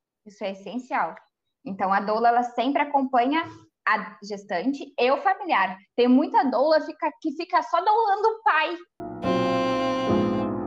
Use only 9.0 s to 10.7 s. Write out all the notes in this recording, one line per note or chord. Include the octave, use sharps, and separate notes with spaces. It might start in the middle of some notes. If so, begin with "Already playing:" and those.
Already playing: B1 A#2
B1 A#2 F#3 C4
A#1 G#2 F3 G#3 B3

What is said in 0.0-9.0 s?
Isso é essencial. Então, a doula, ela sempre acompanha a gestante e o familiar. Tem muita doula fica, que fica só doulando o pai